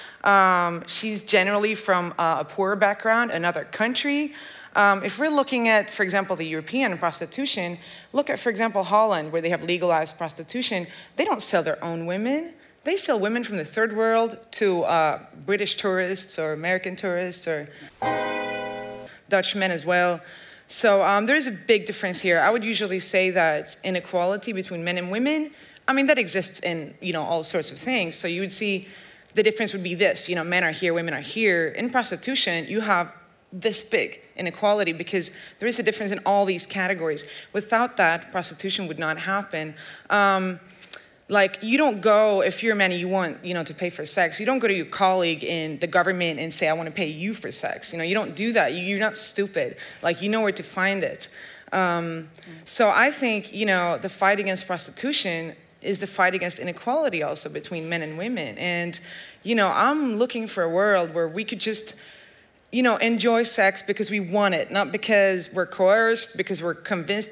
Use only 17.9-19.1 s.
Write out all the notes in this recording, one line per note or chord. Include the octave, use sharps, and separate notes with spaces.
B2 G#3 D#4 B4 C5 G5 G6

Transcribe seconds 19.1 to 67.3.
Dutch men as well. So um, there is a big difference here. I would usually say that inequality between men and women, I mean, that exists in you know all sorts of things. So you would see the difference would be this: you know, men are here, women are here. In prostitution, you have this big inequality because there is a difference in all these categories. Without that, prostitution would not happen. Um, like you don't go if you're a man and you want you know to pay for sex you don't go to your colleague in the government and say i want to pay you for sex you know you don't do that you're not stupid like you know where to find it um, so i think you know the fight against prostitution is the fight against inequality also between men and women and you know i'm looking for a world where we could just you know, enjoy sex because we want it, not because we're coerced, because we're convinced